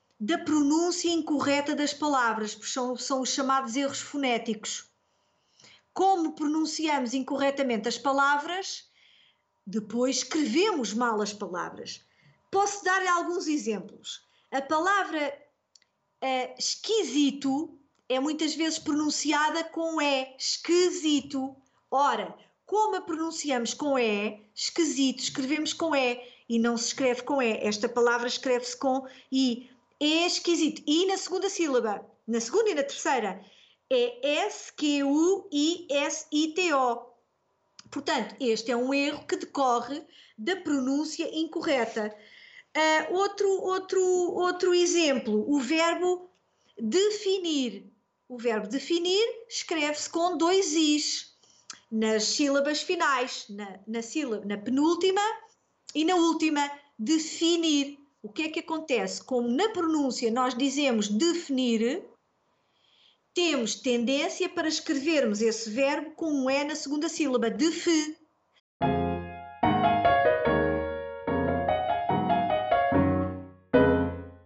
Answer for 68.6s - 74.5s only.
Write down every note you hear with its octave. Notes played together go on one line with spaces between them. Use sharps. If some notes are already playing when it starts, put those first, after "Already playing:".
F2 F3 G#3 F5 G#5
G#2 D#3 A#3 F#5 A#5
F5 G#5
C#5 F5
B4 D#5
D#2 D#3 G#3 A#4 C#5
F2 C#3 F3 B3 A#4 C#5
C#5 F5
D#5 F#5
F5 G#5
G#2 F#3 B3 F#5 A#5
F5 G#5
D#5 F#5
C#5 F5
F#2 D#3 F#3 C#4
F2 C#3 G#3 B4 D#5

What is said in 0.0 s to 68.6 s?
da pronúncia incorreta das palavras, são, são os chamados erros fonéticos como pronunciamos incorretamente as palavras, depois escrevemos mal as palavras. Posso dar alguns exemplos. A palavra uh, esquisito é muitas vezes pronunciada com E, esquisito. Ora, como a pronunciamos com E, esquisito, escrevemos com E e não se escreve com E. Esta palavra escreve-se com I. É esquisito. E na segunda sílaba, na segunda e na terceira, é S-Q-U-I-S-I-T-O. Portanto, este é um erro que decorre da pronúncia incorreta. Uh, outro, outro, outro exemplo, o verbo definir. O verbo definir escreve-se com dois Is nas sílabas finais, na, na, sílaba, na penúltima e na última. Definir. O que é que acontece? Como na pronúncia nós dizemos definir, temos tendência para escrevermos esse verbo com um E na segunda sílaba, de fe,